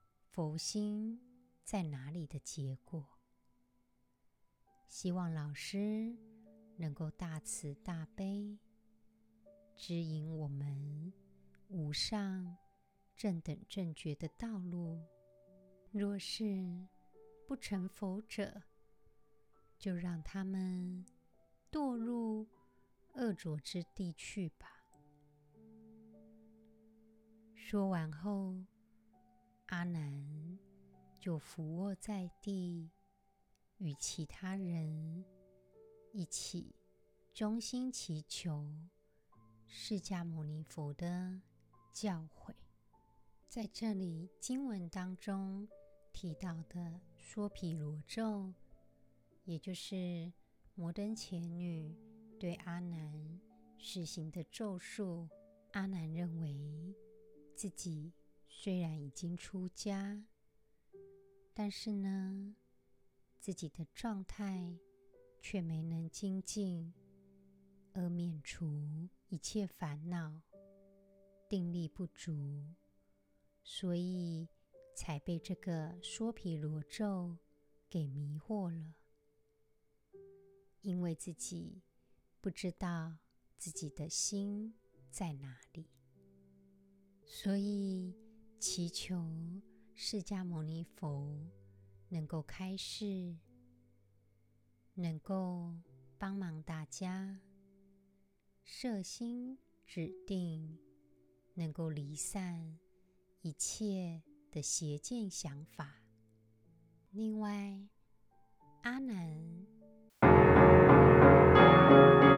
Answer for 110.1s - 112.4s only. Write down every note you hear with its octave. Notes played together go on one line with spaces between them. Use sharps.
E1 D#2 C#3 F#3
E1 D#2 C#3 F#3
E1 D#2 C#3 F#3
E1 D#2 C#3 F#3
E2 C#3 F#3 C#4 G#4
E2 C#3 F#3 C#4 G#4
C#3 F#3 C#4 G#4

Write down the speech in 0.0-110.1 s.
佛心在哪里的结果？希望老师能够大慈大悲，指引我们无上正等正觉的道路。若是不成佛者，就让他们堕入恶浊之地去吧。说完后。阿难就伏卧在地，与其他人一起衷心祈求释迦牟尼佛的教诲。在这里经文当中提到的说毗罗咒，也就是摩登伽女对阿难实行的咒术。阿难认为自己。虽然已经出家，但是呢，自己的状态却没能精进，而免除一切烦恼，定力不足，所以才被这个娑毗罗咒给迷惑了。因为自己不知道自己的心在哪里，所以。祈求释迦牟尼佛能够开示，能够帮忙大家摄心止定，能够离散一切的邪见想法。另外，阿难